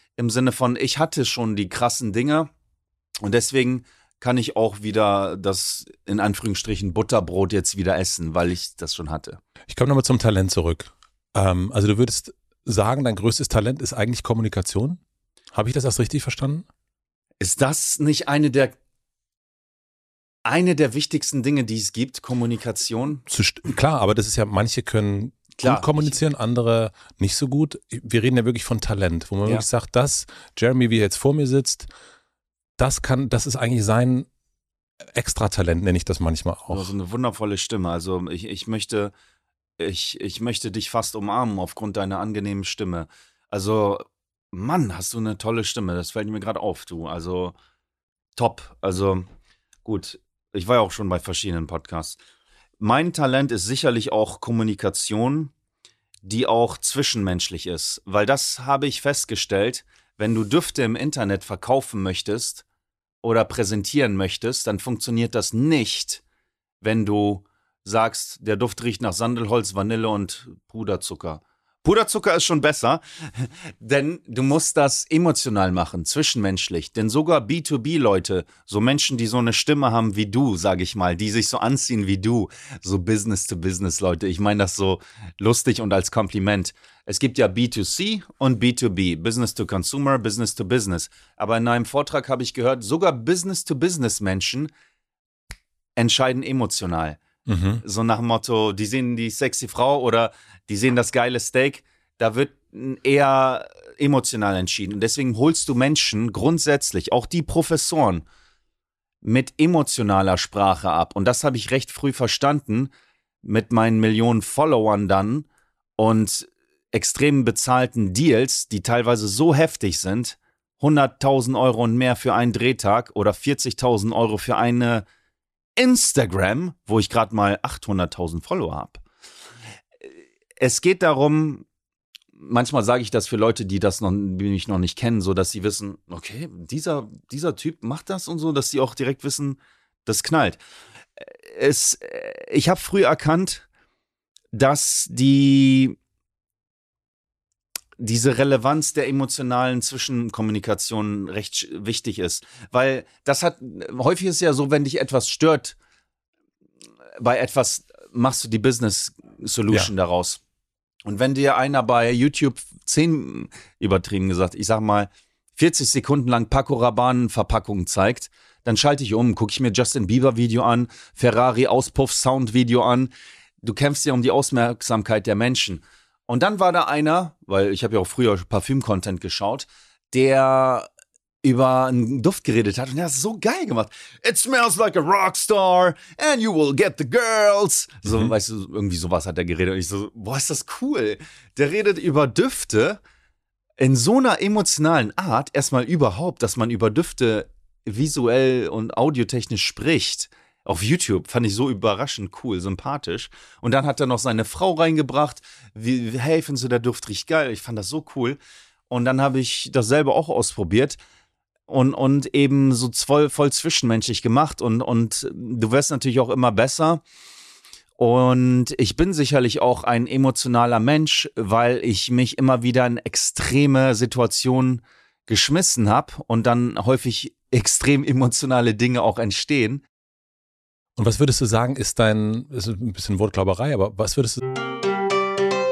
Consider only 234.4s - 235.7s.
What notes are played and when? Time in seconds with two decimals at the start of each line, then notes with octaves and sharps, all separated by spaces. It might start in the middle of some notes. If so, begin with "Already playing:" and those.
Already playing: C3
234.56 A#3
234.83 G3
235.10 G3 D5
235.38 G3
235.51 C5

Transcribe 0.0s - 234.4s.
im Sinne von, ich hatte schon die krassen Dinge und deswegen kann ich auch wieder das in Anführungsstrichen Butterbrot jetzt wieder essen, weil ich das schon hatte. Ich komme nochmal zum Talent zurück. Ähm, also du würdest sagen, dein größtes Talent ist eigentlich Kommunikation? Habe ich das erst richtig verstanden? Ist das nicht eine der eine der wichtigsten Dinge, die es gibt, Kommunikation. Klar, aber das ist ja, manche können Klar, gut kommunizieren, ich, andere nicht so gut. Wir reden ja wirklich von Talent, wo man ja. wirklich sagt, das, Jeremy, wie er jetzt vor mir sitzt, das kann, das ist eigentlich sein Extratalent, nenne ich das manchmal auch. So eine wundervolle Stimme. Also ich, ich möchte, ich, ich möchte dich fast umarmen aufgrund deiner angenehmen Stimme. Also, Mann, hast du eine tolle Stimme. Das fällt mir gerade auf, du. Also, top. Also, gut. Ich war ja auch schon bei verschiedenen Podcasts. Mein Talent ist sicherlich auch Kommunikation, die auch zwischenmenschlich ist, weil das habe ich festgestellt, wenn du Düfte im Internet verkaufen möchtest oder präsentieren möchtest, dann funktioniert das nicht, wenn du sagst, der Duft riecht nach Sandelholz, Vanille und Puderzucker. Puderzucker ist schon besser, denn du musst das emotional machen, zwischenmenschlich. Denn sogar B2B-Leute, so Menschen, die so eine Stimme haben wie du, sag ich mal, die sich so anziehen wie du, so Business-to-Business-Leute. Ich meine das so lustig und als Kompliment. Es gibt ja B2C und B2B, Business-to-Consumer, Business-to-Business. Aber in einem Vortrag habe ich gehört, sogar Business-to-Business-Menschen entscheiden emotional. Mhm. So nach dem Motto, die sehen die sexy Frau oder die sehen das geile Steak. Da wird eher emotional entschieden. Und deswegen holst du Menschen grundsätzlich, auch die Professoren, mit emotionaler Sprache ab. Und das habe ich recht früh verstanden mit meinen Millionen Followern dann und extrem bezahlten Deals, die teilweise so heftig sind, 100.000 Euro und mehr für einen Drehtag oder 40.000 Euro für eine Instagram, wo ich gerade mal 800.000 Follower habe. Es geht darum, manchmal sage ich das für Leute, die das noch, die mich noch nicht kennen, so dass sie wissen, okay, dieser, dieser Typ macht das und so, dass sie auch direkt wissen, das knallt. Es, ich habe früh erkannt, dass die diese Relevanz der emotionalen Zwischenkommunikation recht wichtig ist. Weil das hat, häufig ist ja so, wenn dich etwas stört, bei etwas machst du die Business Solution ja. daraus. Und wenn dir einer bei YouTube zehn, übertrieben gesagt, ich sag mal, 40 Sekunden lang Paco Rabanne Verpackungen zeigt, dann schalte ich um, gucke ich mir Justin Bieber Video an, Ferrari Auspuff Sound Video an. Du kämpfst ja um die Aufmerksamkeit der Menschen. Und dann war da einer, weil ich habe ja auch früher Parfüm-Content geschaut, der über einen Duft geredet hat und er hat so geil gemacht. It smells like a rockstar and you will get the girls. So, mhm. weißt du, irgendwie sowas hat er geredet und ich so, boah, ist das cool. Der redet über Düfte in so einer emotionalen Art, erstmal überhaupt, dass man über Düfte visuell und audiotechnisch spricht auf YouTube. Fand ich so überraschend cool, sympathisch. Und dann hat er noch seine Frau reingebracht. Wie, hey, findest du der Duft riecht geil? Ich fand das so cool. Und dann habe ich das selber auch ausprobiert und, und eben so voll, voll zwischenmenschlich gemacht. Und, und du wirst natürlich auch immer besser. Und ich bin sicherlich auch ein emotionaler Mensch, weil ich mich immer wieder in extreme Situationen geschmissen habe und dann häufig extrem emotionale Dinge auch entstehen. Und was würdest du sagen, ist dein, ist ein bisschen Wortglauberei, aber was würdest du